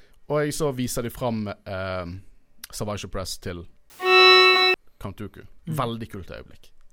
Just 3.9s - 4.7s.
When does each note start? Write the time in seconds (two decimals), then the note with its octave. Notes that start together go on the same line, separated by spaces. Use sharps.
4.05 F#4 E6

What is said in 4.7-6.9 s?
Count Dooku. Mm. Veldig kult øyeblikk.